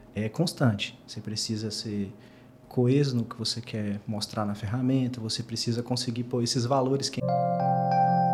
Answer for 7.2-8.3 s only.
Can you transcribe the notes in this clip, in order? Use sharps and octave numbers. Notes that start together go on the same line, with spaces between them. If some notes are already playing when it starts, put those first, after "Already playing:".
Already playing: C3 F3 C5 D5
F5
C3 G5
G5
F3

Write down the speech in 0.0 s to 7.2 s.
É constante. Você precisa ser coeso no que você quer mostrar na ferramenta, você precisa conseguir pôr esses valores que